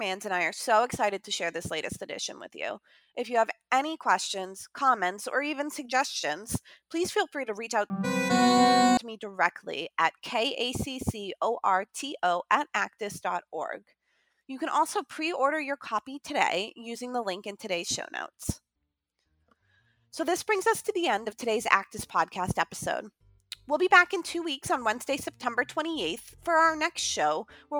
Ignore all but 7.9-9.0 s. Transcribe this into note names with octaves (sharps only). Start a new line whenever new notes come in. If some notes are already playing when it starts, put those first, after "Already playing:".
Already playing: G3
C4 B4
B3 F#4
C4